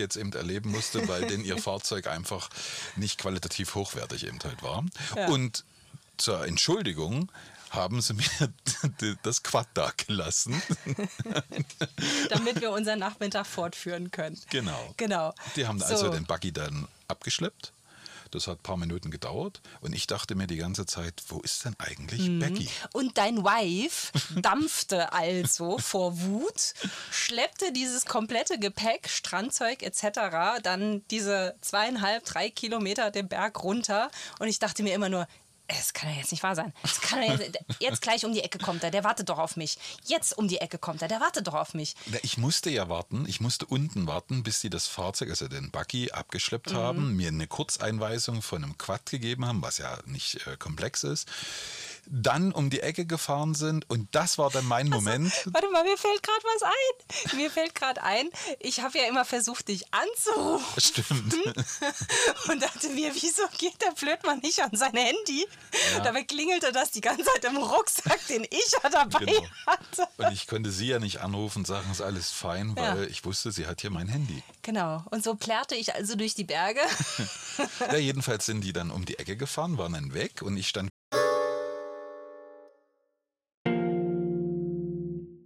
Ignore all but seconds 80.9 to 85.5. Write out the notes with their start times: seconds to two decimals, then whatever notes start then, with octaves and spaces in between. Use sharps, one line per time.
81.12 C#4 D4 G#4 A4 B4 C#5
83.66 D#2 F3 A#3